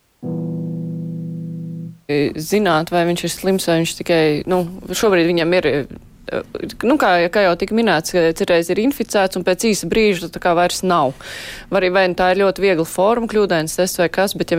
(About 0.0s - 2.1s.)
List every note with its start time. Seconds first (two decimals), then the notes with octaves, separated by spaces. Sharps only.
0.23 A#2 E3 G3 B3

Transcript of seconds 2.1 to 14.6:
zināt, vai viņš ir slims, vai viņš tikai, nu, šobrīd viņam ir nu, kā, kā jau tika minēts, ka citreiz ir inficēts un pēc īsa brīža tā kā vairs nav. Var arī vai nu tā ir ļoti viegla forma, kļūdains tests vai kas, bet ja